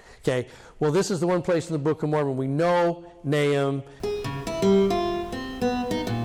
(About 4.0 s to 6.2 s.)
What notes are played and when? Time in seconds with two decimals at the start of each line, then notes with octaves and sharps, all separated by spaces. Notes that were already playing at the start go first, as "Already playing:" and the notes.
4.03 G#4
4.24 C#3
4.47 E4
4.62 G3
4.90 F4
5.32 C4
5.61 B3
5.91 D#4
6.07 A#2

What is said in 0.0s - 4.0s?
Okay, well, this is the one place in the Book of Mormon we know Nahom